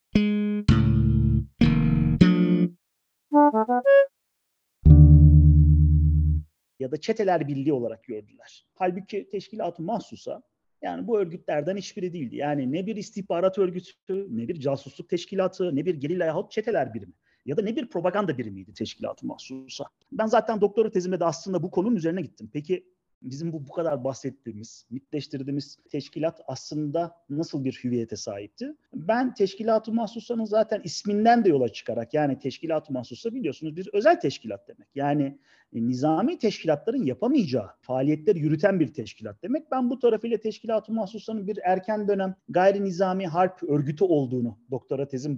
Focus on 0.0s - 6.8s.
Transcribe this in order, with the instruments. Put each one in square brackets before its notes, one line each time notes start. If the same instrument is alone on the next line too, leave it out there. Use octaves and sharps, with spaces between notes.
[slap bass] G#3
C#2 A2
F1 D#3 A#3
F3 F#3 A3 D4
[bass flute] D4
A3
B3
C#5
[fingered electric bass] D#2 D3